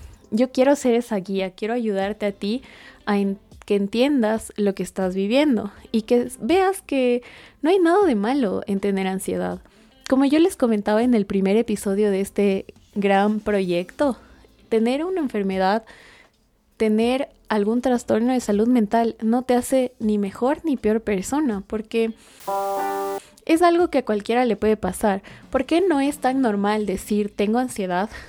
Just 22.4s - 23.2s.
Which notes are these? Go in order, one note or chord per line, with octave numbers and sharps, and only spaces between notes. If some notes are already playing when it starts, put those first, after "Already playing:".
G3
D4 G4 D5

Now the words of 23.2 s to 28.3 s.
es algo que a cualquiera le puede pasar. ¿Por qué no es tan normal decir tengo ansiedad